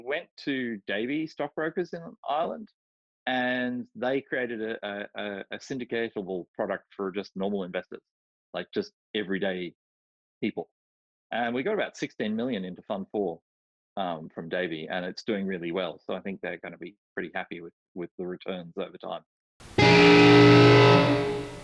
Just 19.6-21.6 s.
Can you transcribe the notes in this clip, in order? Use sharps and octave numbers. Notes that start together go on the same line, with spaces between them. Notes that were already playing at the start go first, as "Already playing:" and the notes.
D4 G#4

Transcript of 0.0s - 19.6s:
went to Davy stockbrokers in Ireland, and they created a, a, a syndicatable product for just normal investors, like just everyday people. And we got about 16 million into Fund Four um, from Davy, and it's doing really well. So I think they're going to be pretty happy with with the returns over time.